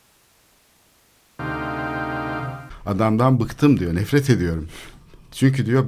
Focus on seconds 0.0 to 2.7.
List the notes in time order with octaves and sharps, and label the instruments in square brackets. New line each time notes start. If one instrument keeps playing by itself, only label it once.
[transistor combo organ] D2 C3 D#4 F5 G5